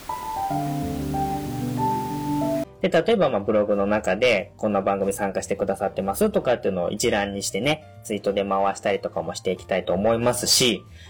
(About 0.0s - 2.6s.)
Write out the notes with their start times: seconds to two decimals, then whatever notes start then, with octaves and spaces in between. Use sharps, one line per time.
0.09 B5
0.23 A5
0.36 G5
0.50 D3 F5
0.66 C4
0.82 D2
0.98 G3
1.14 G3 G5
1.30 D4
1.45 B2
1.61 B3
1.77 G3 A5
1.94 F4
2.10 D3
2.26 D4
2.41 B3 E5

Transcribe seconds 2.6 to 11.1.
で、例えばまあブログの中でこんな番組参加してくださってますとかっていうのを一覧にしてね、ツイートで回したりとかもしていきたいと思いますし、